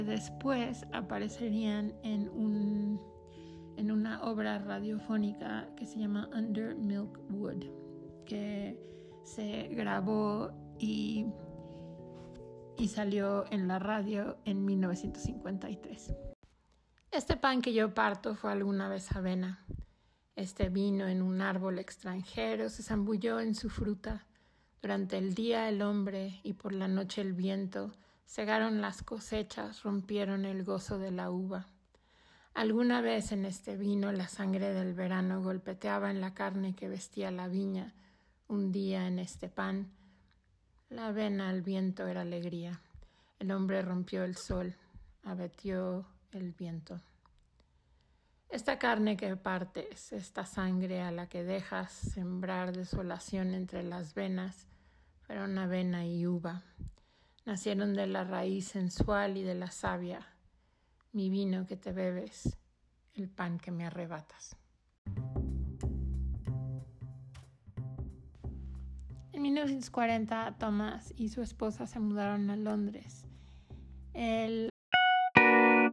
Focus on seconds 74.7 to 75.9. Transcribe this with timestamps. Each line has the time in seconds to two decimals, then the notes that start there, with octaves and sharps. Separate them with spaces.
74.94 F#5
75.37 A#3 D4 F#4 A#4 B4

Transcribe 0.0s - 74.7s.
después aparecerían en, un, en una obra radiofónica que se llama Under Milk Wood, que se grabó y, y salió en la radio en 1953. Este pan que yo parto fue alguna vez avena. Este vino en un árbol extranjero se zambulló en su fruta. Durante el día el hombre y por la noche el viento cegaron las cosechas, rompieron el gozo de la uva. Alguna vez en este vino la sangre del verano golpeteaba en la carne que vestía la viña. Un día en este pan la avena al viento era alegría. El hombre rompió el sol, abatió el viento. Esta carne que partes, esta sangre a la que dejas sembrar desolación entre las venas, fueron avena y uva. Nacieron de la raíz sensual y de la savia, mi vino que te bebes, el pan que me arrebatas. En 1940, Thomas y su esposa se mudaron a Londres. Él